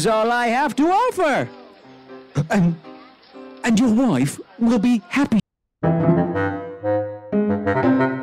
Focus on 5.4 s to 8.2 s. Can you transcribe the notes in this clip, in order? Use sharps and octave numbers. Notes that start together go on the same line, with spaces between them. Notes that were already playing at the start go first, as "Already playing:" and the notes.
F2 E3
G2
E3
F3
F2
G2
G#2
G#3
G2
G2
C3
A#2 C4
C3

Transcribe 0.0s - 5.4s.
all I have to offer. And, and your wife will be happy